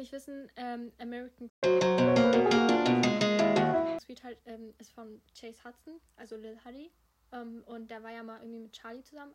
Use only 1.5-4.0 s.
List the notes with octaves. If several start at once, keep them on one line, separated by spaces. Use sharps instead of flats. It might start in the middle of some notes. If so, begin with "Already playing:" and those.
F#3 C5
F#3 C5
B2 C5
C#5
A#3 C5
B4
B2 A#4
G#4
A#3
F#4
D4 F4
B2
G#3
G#3
D#2 E4
D#2 F#4
E4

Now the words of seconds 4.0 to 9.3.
Sweetheart ähm, ist von Chase Hudson, also Lil Huddy. Ähm, und der war ja mal irgendwie mit Charlie zusammen,